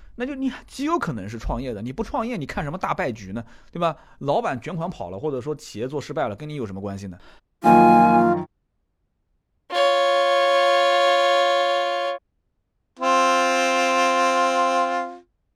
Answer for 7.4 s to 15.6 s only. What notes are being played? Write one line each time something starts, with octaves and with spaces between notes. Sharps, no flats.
F#2 D#3 F3 A#3 F4 G#5
F4 C#5
C4 F4